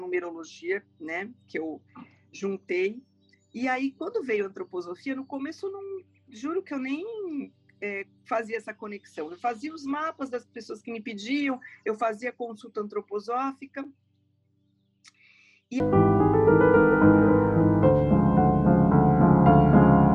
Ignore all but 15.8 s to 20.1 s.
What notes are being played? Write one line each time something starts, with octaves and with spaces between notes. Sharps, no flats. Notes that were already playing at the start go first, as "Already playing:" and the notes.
Already playing: G#1 B4
G#2 E3 G4
G#1 G#4
A4
G#2 E3 A#4
B4
G#1 A#4
A#4
G#2 E3 B4
A#4
G#1 B4
G#2 E3
D2 C5
C#3 F3 G#3
D2 F#5
C#3 F3 G#3
D2
C#3 F3 G#3
D2 F5
C#3 F3 G#3